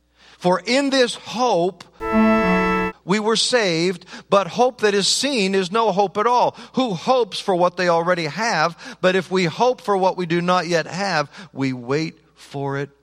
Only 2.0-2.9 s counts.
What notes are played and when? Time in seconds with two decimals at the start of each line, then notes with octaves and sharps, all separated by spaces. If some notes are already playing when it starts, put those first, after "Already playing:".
Already playing: E4 A4 E5
2.12 A3
2.44 F#3